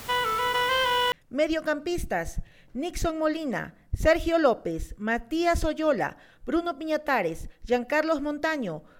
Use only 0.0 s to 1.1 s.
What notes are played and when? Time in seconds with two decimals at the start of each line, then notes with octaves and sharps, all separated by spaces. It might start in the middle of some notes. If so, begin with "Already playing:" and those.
0.09 B4
0.25 A4
0.39 B4
0.54 B4
0.69 C5
0.85 B4